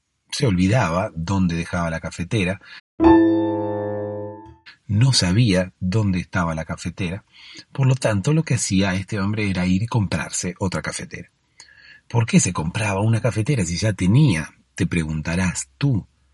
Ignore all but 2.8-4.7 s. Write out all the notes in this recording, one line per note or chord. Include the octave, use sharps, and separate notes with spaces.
G#2 E4 A5